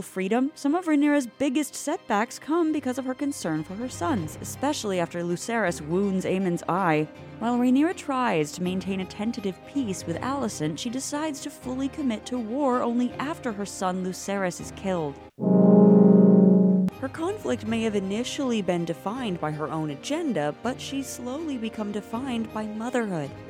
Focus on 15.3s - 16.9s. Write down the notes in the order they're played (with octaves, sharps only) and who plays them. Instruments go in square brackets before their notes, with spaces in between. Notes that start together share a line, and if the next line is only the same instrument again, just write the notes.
[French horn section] C3 D#3 G#3 [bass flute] F#3